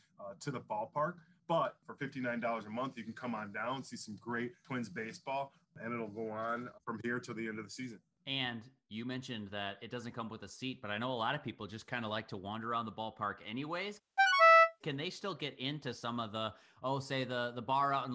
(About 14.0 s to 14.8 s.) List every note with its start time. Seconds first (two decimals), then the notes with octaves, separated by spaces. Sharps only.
14.19 G5
14.26 F#6
14.33 C#6
14.40 E5